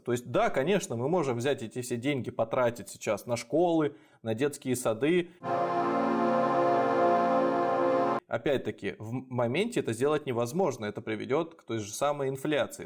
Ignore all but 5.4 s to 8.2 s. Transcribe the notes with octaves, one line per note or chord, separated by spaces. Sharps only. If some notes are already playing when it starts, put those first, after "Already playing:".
A#2 C#3 F3 A#3 C4 F4